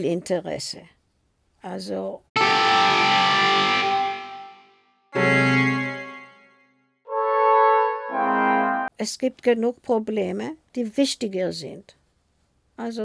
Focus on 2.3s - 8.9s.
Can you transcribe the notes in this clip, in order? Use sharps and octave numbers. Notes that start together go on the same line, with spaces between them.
G4 A4
C3 F#3 G#3 C#4 A4 C7
A4 B4 C#5
G#3 A#3 C4 E4 F5 G5